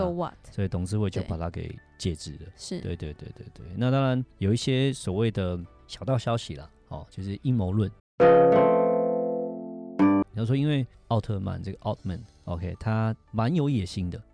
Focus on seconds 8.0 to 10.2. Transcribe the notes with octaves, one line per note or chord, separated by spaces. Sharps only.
C#3 F3 B4 D#5 F5
A3 C4
G2 D5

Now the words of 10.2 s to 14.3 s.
你要说，因为奥特曼这个 Altman，OK，他蛮有野心的。